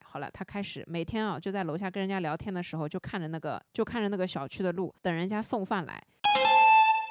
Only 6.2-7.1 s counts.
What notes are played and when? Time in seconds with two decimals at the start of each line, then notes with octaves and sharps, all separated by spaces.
6.25 G#5
6.35 C5
6.45 A5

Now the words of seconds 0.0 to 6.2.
好了，他开始每天啊就在楼下跟人家聊天的时候，就看着那个就看着那个小区的路，等人家送饭来。